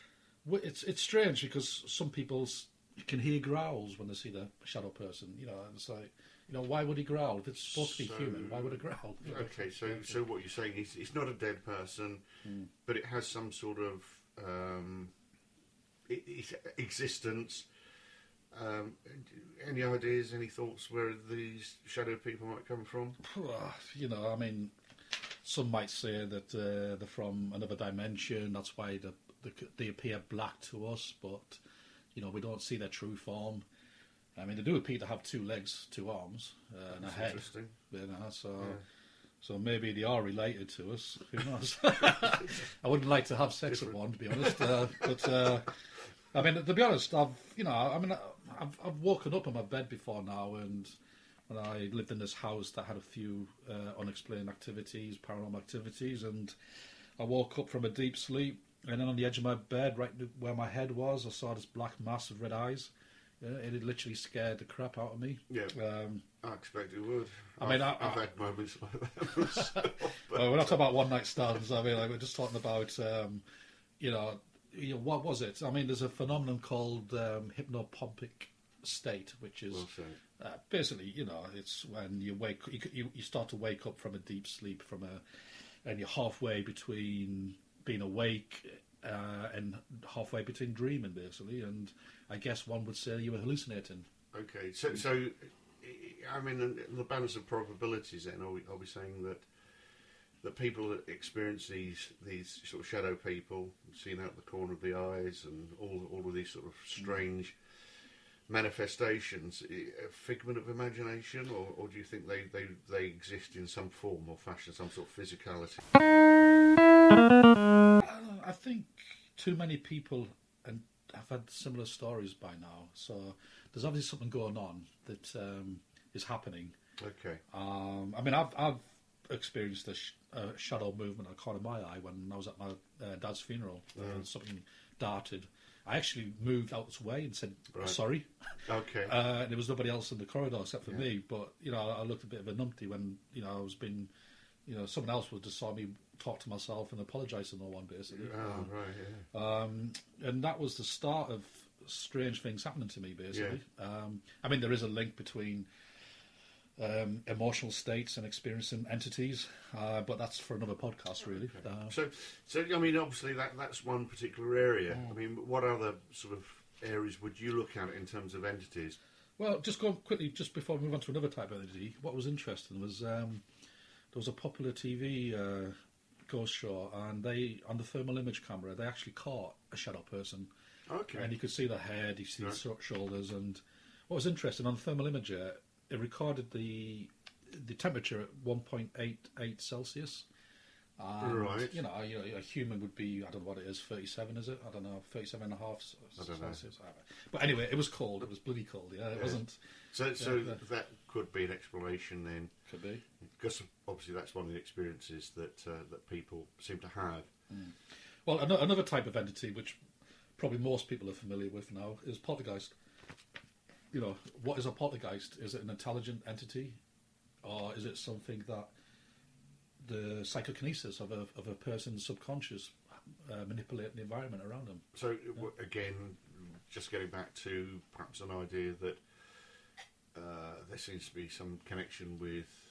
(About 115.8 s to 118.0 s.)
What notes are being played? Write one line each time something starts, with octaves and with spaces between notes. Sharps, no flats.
C#4
D#4
E4
G#3
A#3
B3
A#3
G#3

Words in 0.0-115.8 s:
it's it's strange because some people can hear growls when they see the shadow person. You know, and it's like, you know, why would he growl if it's supposed to be human? Why would it growl? Okay. So, so what you're saying is it's not a dead person, but it has some sort of um, i i existence. Um, any ideas, any thoughts where these shadow people might come from? you know, I mean, some might say that uh, they're from another dimension. That's why the, the, they appear black to us, but you know, we don't see their true form. I mean, they do appear to have two legs, two arms, uh, and a head. interesting. You know, so Yeah. so maybe they are related to us. Who knows? I wouldn't like to have sex with one, to be honest. Uh, but uh, I mean, to be honest, I've you know, I mean, I've I've woken up in my bed before now, and when I lived in this house that had a few uh, unexplained activities, paranormal activities, and I woke up from a deep sleep, and then on the edge of my bed, right where my head was, I saw this black mass of red eyes. Yeah, it had literally scared the crap out of me. Yeah. Um, I expect it would. I mean, I've, I- I've had moments like that myself. but- well, we're not talking about one night stands. I mean, like, we're just talking about, um, you know, you know, what was it? I mean, there's a phenomenon called um, hypnopompic state, which is said. uh, basically, you know, it's when you wake, you, you, you start to wake up from a deep sleep, from a, and you're halfway between being awake uh, and halfway between dreaming, basically. And I guess one would say you were hallucinating. Okay, so so I mean, the balance of probabilities. Then are we, are we saying that that people that experience these these sort of shadow people, seeing out the corner of the eyes, and all all of these sort of strange manifestations, a figment of imagination, or, or do you think they, they, they exist in some form or fashion, some sort of physicality?